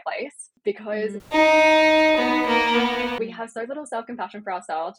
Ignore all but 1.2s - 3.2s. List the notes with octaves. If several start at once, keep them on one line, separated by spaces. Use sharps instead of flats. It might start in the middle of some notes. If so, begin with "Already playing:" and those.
D#4
B3
A#3
B3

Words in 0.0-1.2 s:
place because mm.